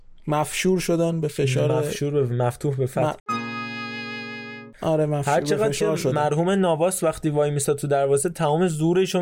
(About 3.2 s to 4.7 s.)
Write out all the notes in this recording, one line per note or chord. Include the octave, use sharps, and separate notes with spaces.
A#2 C#3 A#3 G#4 D#6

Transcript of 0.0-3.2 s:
مفشور شدن به فشار مفشور به مفتوح به فتح.